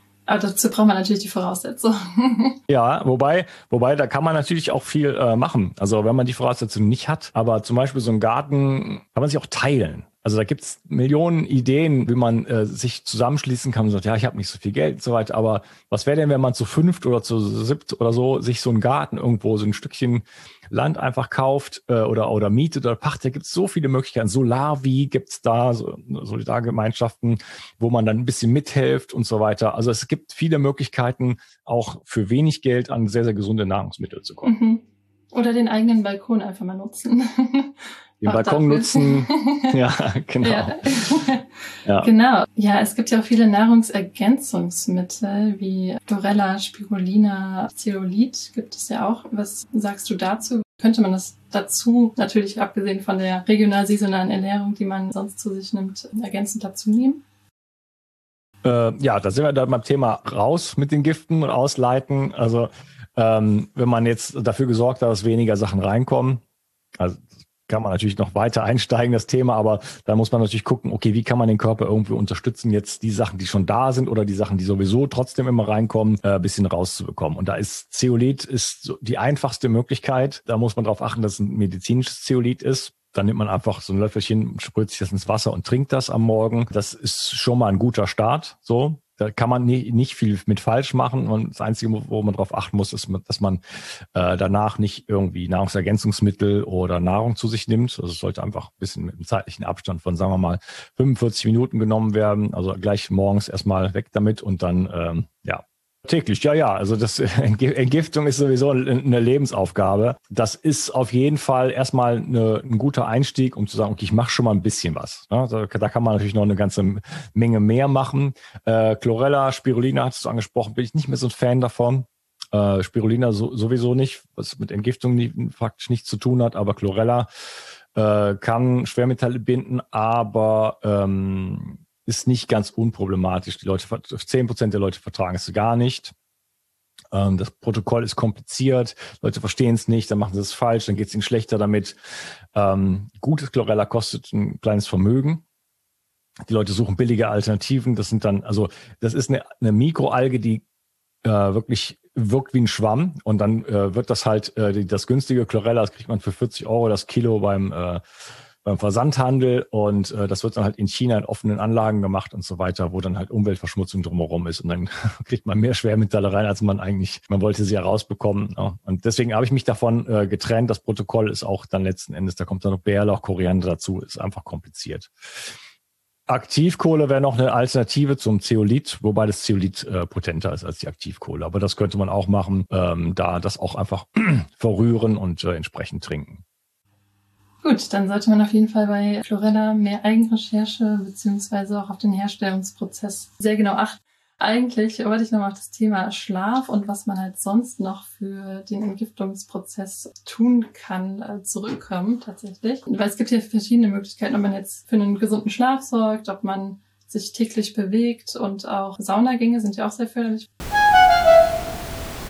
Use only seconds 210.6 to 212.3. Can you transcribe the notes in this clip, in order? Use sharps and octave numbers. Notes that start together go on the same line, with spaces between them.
G#5
F#5
F5
E5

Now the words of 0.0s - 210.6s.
Aber dazu braucht man natürlich die Voraussetzungen. Ja, wobei, wobei, da kann man natürlich auch viel äh, machen. Also wenn man die Voraussetzungen nicht hat, aber zum Beispiel so einen Garten kann man sich auch teilen. Also da gibt's Millionen Ideen, wie man äh, sich zusammenschließen kann und sagt, ja, ich habe nicht so viel Geld und so weiter. Aber was wäre denn, wenn man zu fünft oder zu siebt oder so sich so einen Garten irgendwo, so ein Stückchen Land einfach kauft äh, oder, oder mietet oder pacht? Da gibt's so viele Möglichkeiten. Solarvi gibt's da, so, Solidargemeinschaften, wo man dann ein bisschen mithilft und so weiter. Also es gibt viele Möglichkeiten, auch für wenig Geld an sehr, sehr gesunde Nahrungsmittel zu kommen. Mhm. Oder den eigenen Balkon einfach mal nutzen. den Balkon nutzen. ja, genau. Ja. ja. Genau. Ja, es gibt ja auch viele Nahrungsergänzungsmittel wie Dorella, Spirulina, Zeolit gibt es ja auch. Was sagst du dazu? Könnte man das dazu, natürlich abgesehen von der regional-saisonalen Ernährung, die man sonst zu sich nimmt, ergänzend dazu nehmen? Äh, ja, da sind wir dann beim Thema raus mit den Giften, rausleiten. Also ähm, wenn man jetzt dafür gesorgt hat, dass weniger Sachen reinkommen, also kann man natürlich noch weiter einsteigen, das Thema, aber da muss man natürlich gucken, okay, wie kann man den Körper irgendwie unterstützen, jetzt die Sachen, die schon da sind oder die Sachen, die sowieso trotzdem immer reinkommen, äh, bisschen rauszubekommen. Und da ist Zeolit ist so die einfachste Möglichkeit. Da muss man darauf achten, dass es ein medizinisches Zeolit ist. Dann nimmt man einfach so ein Löffelchen, sprüht sich das ins Wasser und trinkt das am Morgen. Das ist schon mal ein guter Start. So, da kann man nie, nicht viel mit falsch machen. Und das Einzige, wo man darauf achten muss, ist, dass man äh, danach nicht irgendwie Nahrungsergänzungsmittel oder Nahrung zu sich nimmt. Also es sollte einfach ein bisschen mit einem zeitlichen Abstand von, sagen wir mal, 45 Minuten genommen werden. Also gleich morgens erstmal weg damit und dann ähm, ja Täglich, ja, ja. Also das Entgiftung ist sowieso eine Lebensaufgabe. Das ist auf jeden Fall erstmal eine, ein guter Einstieg, um zu sagen, okay, ich mache schon mal ein bisschen was. Ja, da, kann man natürlich noch eine ganze Menge mehr machen. Äh, Chlorella, Spirulina hast du angesprochen, bin ich nicht mehr so ein Fan davon. Äh, Spirulina so, sowieso nicht, was mit Entgiftung nie, praktisch nichts zu tun hat, aber Chlorella äh, kann Schwermetalle binden, aber ähm, ist nicht ganz unproblematisch. Die Leute, zehn Prozent der Leute vertragen es gar nicht. Ähm, das Protokoll ist kompliziert, Leute verstehen es nicht, dann machen sie es falsch, dann geht es ihnen schlechter damit. Ähm, gutes Chlorella kostet ein kleines Vermögen. Die Leute suchen billige Alternativen. Das sind dann, also das ist eine, eine Mikroalge, die äh, wirklich wirkt wie ein Schwamm und dann äh, wird das halt, äh, das günstige Chlorella, das kriegt man für 40 Euro das Kilo beim äh, beim Versandhandel und äh, das wird dann halt in China in offenen Anlagen gemacht und so weiter, wo dann halt Umweltverschmutzung drumherum ist und dann kriegt man mehr Schwermetalle rein, als man eigentlich, man wollte sie herausbekommen. Ja. Und deswegen habe ich mich davon äh, getrennt. Das Protokoll ist auch dann letzten Endes, da kommt dann noch Bärlauch, Koriander dazu, ist einfach kompliziert. Aktivkohle wäre noch eine Alternative zum Zeolit, wobei das Zeolit äh, potenter ist als die Aktivkohle. Aber das könnte man auch machen, ähm, da das auch einfach verrühren und äh, entsprechend trinken. Gut, dann sollte man auf jeden Fall bei Florella mehr Eigenrecherche beziehungsweise auch auf den Herstellungsprozess sehr genau achten. Eigentlich wollte ich nochmal auf das Thema Schlaf und was man halt sonst noch für den Entgiftungsprozess tun kann, äh, zurückkommen tatsächlich. Weil es gibt ja verschiedene Möglichkeiten, ob man jetzt für einen gesunden Schlaf sorgt, ob man sich täglich bewegt und auch Saunagänge sind ja auch sehr förderlich.